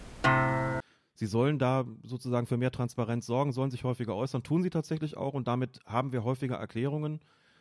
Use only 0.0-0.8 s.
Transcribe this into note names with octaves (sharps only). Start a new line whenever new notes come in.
A2 C3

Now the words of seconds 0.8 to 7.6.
Sie sollen da sozusagen für mehr Transparenz sorgen, sollen sich häufiger äußern, tun sie tatsächlich auch und damit haben wir häufiger Erklärungen.